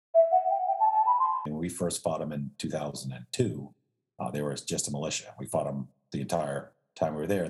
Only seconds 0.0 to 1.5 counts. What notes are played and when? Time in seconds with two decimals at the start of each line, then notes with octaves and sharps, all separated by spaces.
0.14 E5
0.32 F#5
0.50 G5
0.68 G5
0.80 A5
0.93 A5
1.06 B5
1.19 C6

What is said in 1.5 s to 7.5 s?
when we first fought them in 2002, uh, they were just a militia. We fought them the entire time we were there,